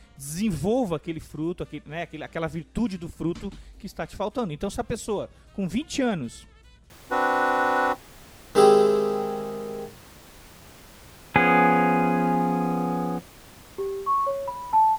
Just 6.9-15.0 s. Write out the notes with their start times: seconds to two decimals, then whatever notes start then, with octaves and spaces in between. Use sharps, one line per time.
7.11 C4 D4 F#4 B4
8.55 D#3 G#3 C4 E4 G4 G#4
11.36 F3 B3 C#4 G#4
13.78 G4
14.06 C#6
14.26 C#5
14.48 B5
14.73 A5